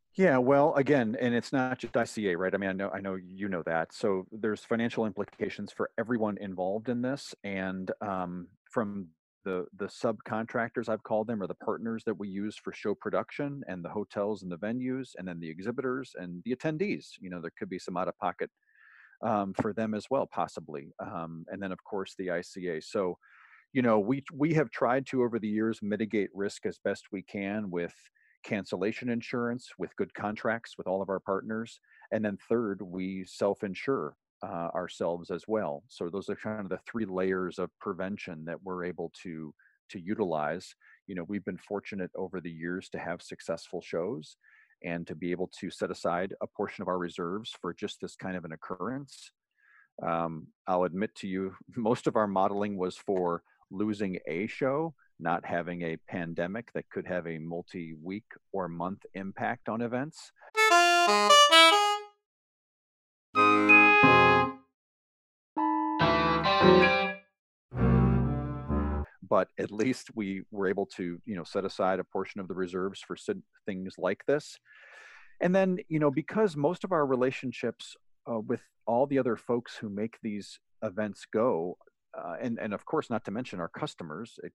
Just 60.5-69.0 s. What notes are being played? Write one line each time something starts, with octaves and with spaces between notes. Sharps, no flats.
A4
F4
G#3
D5
E4
G#4
G#2 C4 D#6
G#4 D#7
F2 B2 C4
D#4 A5 B5
D2 E3
G3 G4 D5 G5 C6
E2 F#3 C5
G#6 D7 F7
C2 F#3 G3 A#3
D3
D2 G3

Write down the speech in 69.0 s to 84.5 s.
but at least we were able to you know set aside a portion of the reserves for things like this. And then you know because most of our relationships uh, with all the other folks who make these events go uh, and and of course not to mention our customers